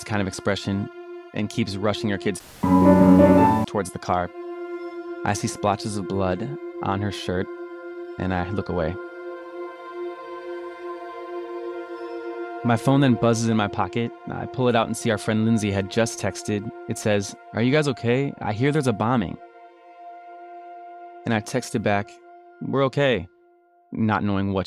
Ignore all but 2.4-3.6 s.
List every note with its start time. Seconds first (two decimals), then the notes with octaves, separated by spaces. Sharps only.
2.63 F#2 B5
2.82 F#3 D4
3.01 F#2
3.19 F#3 D4
3.38 A2 A5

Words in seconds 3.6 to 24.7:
towards the car. I see splotches of blood on her shirt, and I look away. My phone then buzzes in my pocket. I pull it out and see our friend Lindsay had just texted. It says, Are you guys okay? I hear there's a bombing. And I texted back, We're okay, not knowing what